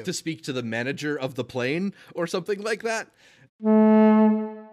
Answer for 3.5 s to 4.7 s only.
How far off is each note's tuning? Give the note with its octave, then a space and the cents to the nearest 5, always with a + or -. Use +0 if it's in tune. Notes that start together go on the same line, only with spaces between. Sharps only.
A3 -30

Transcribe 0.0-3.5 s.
to speak to the manager of the plane or something like that.